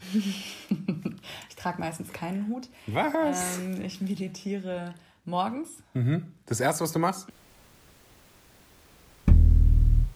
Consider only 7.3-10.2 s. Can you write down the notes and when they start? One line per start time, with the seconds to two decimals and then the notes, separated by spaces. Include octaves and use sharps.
9.28 D#1 A#1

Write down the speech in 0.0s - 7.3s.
ich trage meistens keinen Hut. Was? Ähm, ich meditiere Morgens? Mhm. Das erste, was du machst?